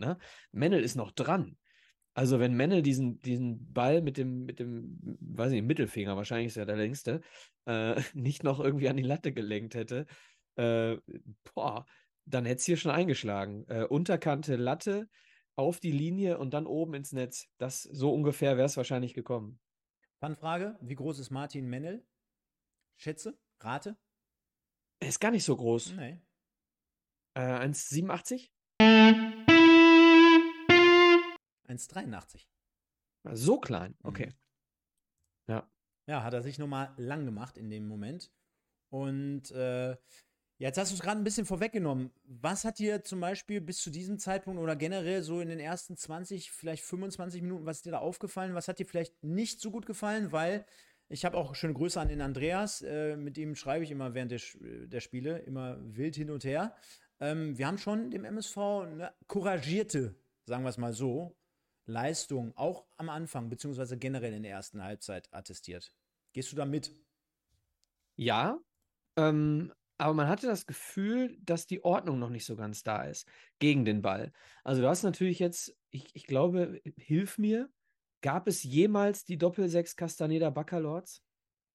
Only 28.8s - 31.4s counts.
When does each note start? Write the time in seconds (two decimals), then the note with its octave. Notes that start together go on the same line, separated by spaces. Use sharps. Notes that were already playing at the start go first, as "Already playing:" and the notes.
Already playing: A3
29.49 E4
30.70 F4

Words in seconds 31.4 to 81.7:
1,83. So klein, okay. Mhm. Ja. Hat er sich nochmal lang gemacht in dem Moment. Und äh, Jetzt hast du es gerade ein bisschen vorweggenommen. Was hat dir zum Beispiel bis zu diesem Zeitpunkt oder generell so in den ersten 20, vielleicht 25 Minuten, was ist dir da aufgefallen? Was hat dir vielleicht nicht so gut gefallen? Weil ich habe auch schöne Grüße an den Andreas. Äh, mit ihm schreibe ich immer während der, der Spiele, immer wild hin und her. Ähm, wir haben schon dem MSV eine couragierte, sagen wir es mal so, Leistung auch am Anfang, beziehungsweise generell in der ersten Halbzeit attestiert. Gehst du da mit? Ja, ähm, aber man hatte das Gefühl, dass die Ordnung noch nicht so ganz da ist gegen den Ball. Also du hast natürlich jetzt, ich, ich glaube, hilf mir, gab es jemals die Doppel-6 Castaneda Baccalords?